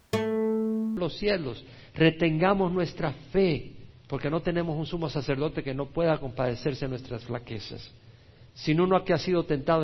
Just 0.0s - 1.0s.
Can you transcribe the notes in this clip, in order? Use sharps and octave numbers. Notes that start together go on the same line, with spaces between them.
A3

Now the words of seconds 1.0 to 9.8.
los cielos, retengamos nuestra fe, porque no tenemos un sumo sacerdote que no pueda compadecerse de nuestras flaquezas, sino uno que ha sido tentado